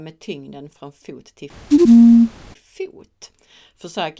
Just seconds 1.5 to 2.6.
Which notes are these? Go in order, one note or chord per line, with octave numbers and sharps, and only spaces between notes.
D4
F4
A#3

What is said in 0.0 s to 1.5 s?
med tyngden från fot till